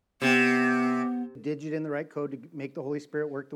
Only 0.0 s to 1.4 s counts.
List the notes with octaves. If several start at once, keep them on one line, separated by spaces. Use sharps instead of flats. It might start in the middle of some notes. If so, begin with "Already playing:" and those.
C3 B3